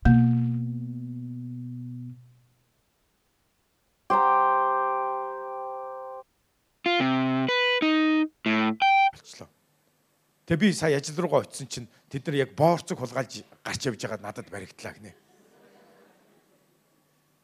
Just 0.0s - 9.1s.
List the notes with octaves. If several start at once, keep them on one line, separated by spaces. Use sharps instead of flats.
B2 A#3
G4 C5 G5 A#5
F4
C3
B4
D#4
A2
G5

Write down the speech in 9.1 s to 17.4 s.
болчлоо. Тэгээ би сая ажил руугаа очисон чинь тэд нар яг боорцог хулгайлж гарч явж байгаад надад баригдлаа гинэ.